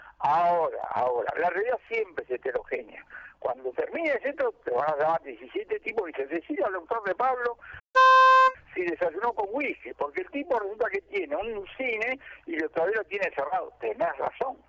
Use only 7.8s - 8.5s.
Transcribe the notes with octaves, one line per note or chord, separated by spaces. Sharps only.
C5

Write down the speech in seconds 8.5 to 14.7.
si desayunó con whisky, porque el tipo resulta que tiene un cine y todavía lo tiene cerrado. Tenés razón.